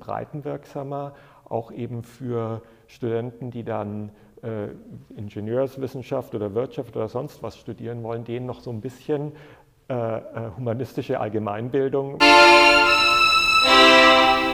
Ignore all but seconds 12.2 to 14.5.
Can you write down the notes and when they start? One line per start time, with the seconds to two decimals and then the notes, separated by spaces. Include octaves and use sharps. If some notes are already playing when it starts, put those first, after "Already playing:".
Already playing: D4 F4 A4 F6
12.87 E6
13.65 C4 E4 G4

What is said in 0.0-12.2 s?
breitenwirksamer, auch eben für Studenten, die dann äh, Ingenieurswissenschaft oder Wirtschaft oder sonst was studieren wollen, denen noch so ein bisschen äh, äh humanistische Allgemeinbildung,